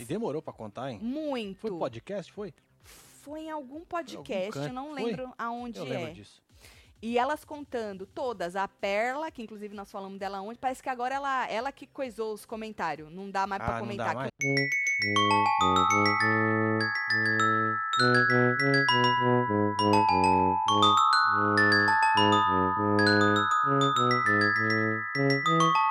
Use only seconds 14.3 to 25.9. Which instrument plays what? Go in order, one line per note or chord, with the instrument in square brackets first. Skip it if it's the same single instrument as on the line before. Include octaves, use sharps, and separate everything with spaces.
[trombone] C#3 [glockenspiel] C#7
[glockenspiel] B6
C#7
C#7
[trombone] G#2 [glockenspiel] B6
[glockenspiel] C#6
A5
G#5
[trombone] F#2 [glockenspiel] D#6
[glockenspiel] E6
[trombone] G#2 [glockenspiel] C#7
[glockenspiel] B6
[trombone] A2 [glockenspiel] A6
[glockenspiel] G#6
B6
[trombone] A2 [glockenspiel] A6
[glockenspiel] G#6
E6
E6
[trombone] B2 [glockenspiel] F#6
[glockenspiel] G#6
[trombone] B2 [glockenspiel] B6
[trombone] C#3 [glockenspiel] B6
[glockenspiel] G#6
[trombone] B2 [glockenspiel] B5
[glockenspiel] B5
[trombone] B2
G#2
[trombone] G#2 [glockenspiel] B5
[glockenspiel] A5
[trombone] F#2 [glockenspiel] G#5
[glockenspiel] A5
[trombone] G#2 [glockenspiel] C#6
[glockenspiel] D#6
E6
F#6
[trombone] G#2
[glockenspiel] A6
G#6
A5
A5
[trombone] G#2 [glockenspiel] B5
[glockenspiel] D#6
[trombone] F#2
G#2
[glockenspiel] G#6
F#6
D#6
E6
D#6
[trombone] C#3
[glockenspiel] D#6
[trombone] B2 [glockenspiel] E6
[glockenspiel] B6
[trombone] G#2 [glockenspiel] A6
[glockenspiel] G#6
[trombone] A2 [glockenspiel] B6
[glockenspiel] B6
[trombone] C#3 [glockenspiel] B6
[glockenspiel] B6
[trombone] E3 [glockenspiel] D#6
[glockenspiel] C#6
A5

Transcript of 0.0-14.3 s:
E demorou pra contar, hein? Muito. Foi podcast, foi? Foi em algum podcast, eu não Foi? lembro aonde Eu é. lembro disso. E elas contando todas, a Perla, que inclusive nós falamos dela ontem, parece que agora ela, ela que coisou os comentários. Não dá mais Ah, pra não comentar, que o mais?